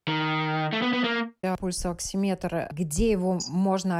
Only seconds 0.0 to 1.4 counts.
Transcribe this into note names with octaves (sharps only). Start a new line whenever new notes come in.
D#3
A3
B3
B3
A#3